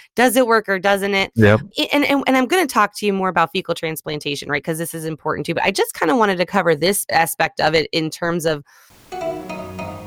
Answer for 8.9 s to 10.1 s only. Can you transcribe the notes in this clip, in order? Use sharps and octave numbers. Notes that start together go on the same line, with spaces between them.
F#4
D#3 E4
F#3
D#4
F#2
G#1 D#4